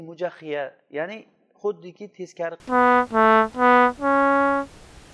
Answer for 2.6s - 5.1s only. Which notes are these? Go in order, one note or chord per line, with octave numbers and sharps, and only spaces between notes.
B3
A3
B3
C#4